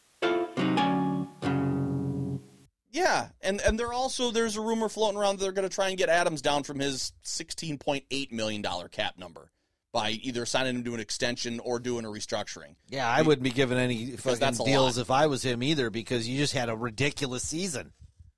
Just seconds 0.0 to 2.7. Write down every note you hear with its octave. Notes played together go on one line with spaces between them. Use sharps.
E4 F4 A4 C5 E5 F5
C3 F#3 D#4
D2 F#3 C#4 D5 G#5
C2 F#2 A2 C#3